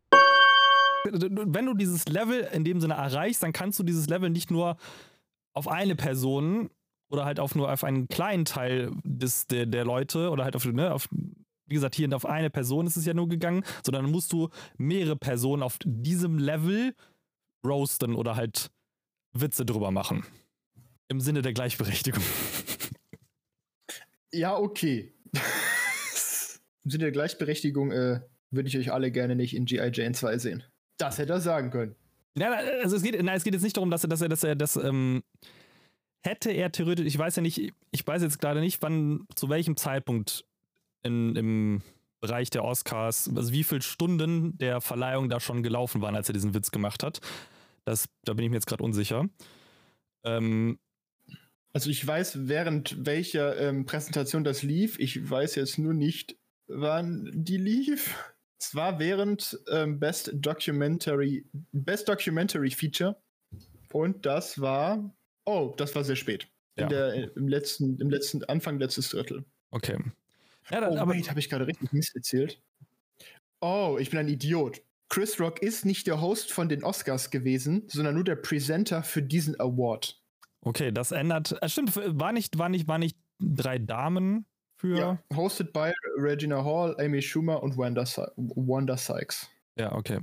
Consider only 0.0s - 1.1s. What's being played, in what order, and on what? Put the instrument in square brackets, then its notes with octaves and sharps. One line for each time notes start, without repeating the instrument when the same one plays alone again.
[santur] C#5 [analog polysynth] G6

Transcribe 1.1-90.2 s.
wenn du dieses Level in dem Sinne erreichst, dann kannst du dieses Level nicht nur auf eine Person oder halt auf nur auf einen kleinen Teil des, der, der Leute oder halt auf, ne, auf, wie gesagt, hier auf eine Person ist es ja nur gegangen, sondern musst du mehrere Personen auf diesem Level roasten oder halt Witze drüber machen. Im Sinne der Gleichberechtigung. Ja, okay. Im Sinne der Gleichberechtigung äh, würde ich euch alle gerne nicht in G.I. Jane 2 sehen. Das hätte er sagen können. Ja, also es geht, nein, es geht jetzt nicht darum, dass er, dass er, dass er das, ähm, hätte er theoretisch, ich weiß ja nicht, ich weiß jetzt gerade nicht, wann, zu welchem Zeitpunkt in, im Bereich der Oscars, also wie viele Stunden der Verleihung da schon gelaufen waren, als er diesen Witz gemacht hat. Das, da bin ich mir jetzt gerade unsicher. Ähm, also ich weiß, während welcher ähm, Präsentation das lief. Ich weiß jetzt nur nicht, wann die lief. Es war während ähm, Best Documentary, Best Documentary Feature. Und das war Oh, das war sehr spät. Ja. Der, Im letzten, im letzten, Anfang letztes Drittel. Okay. Ja, dann, oh, aber habe ich gerade richtig Mist erzählt. Oh, ich bin ein Idiot. Chris Rock ist nicht der Host von den Oscars gewesen, sondern nur der Presenter für diesen Award. Okay, das ändert. Äh, stimmt, war nicht, war nicht, war nicht drei Damen für. Ja, hosted by Regina Hall, Amy Schumer und Wanda, Wanda Sykes. Ja, okay,